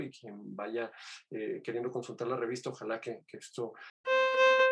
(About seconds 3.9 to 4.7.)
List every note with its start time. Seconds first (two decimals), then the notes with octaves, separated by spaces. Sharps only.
4.06 C5
4.36 C5